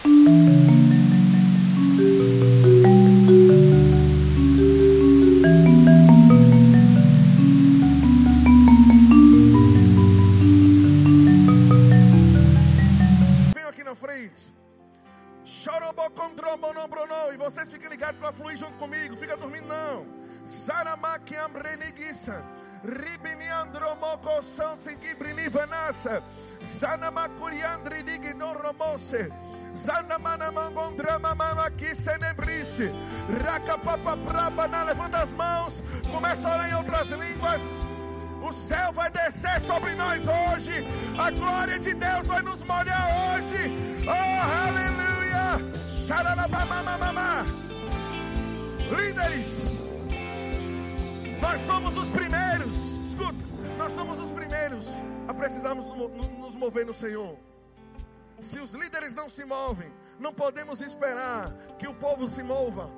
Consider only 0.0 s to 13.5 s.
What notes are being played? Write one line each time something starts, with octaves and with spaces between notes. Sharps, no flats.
D4
E3
C#3
A#3
F#3
F#3
F#3
F#3
C#4
G4
B2
B2
F#4
G3
G3
F#4
D3
D2
D2
D2
C#4
G4
G4
C#4
F#4
E3
B3
E3
A#3
B2
A#3
F#3
D3
F#3
C#4
C#4
D2
B3
D2
B3
A#3
A#3
D4
A#2
G2
F#3
G2
G2
D4
D4
D3
D4
F#3
B2
B2
F#3
E2
D3
E2
G3
F#3
C#3